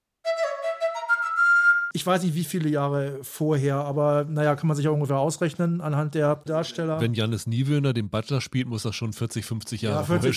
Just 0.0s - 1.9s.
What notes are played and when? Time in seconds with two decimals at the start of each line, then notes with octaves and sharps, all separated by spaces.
0.25 E5
0.37 E5
0.44 C#5
0.63 E5
0.81 E5
0.95 A#5
1.09 F6
1.23 E6
1.37 F6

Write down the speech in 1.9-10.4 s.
Ich weiß nicht, wie viele Jahre vorher, aber naja, kann man sich auch ungefähr ausrechnen anhand der Darsteller. Wenn Janis Niewöhner den Butler spielt, muss er schon 40, 50 Jahre Ja, vorher 40,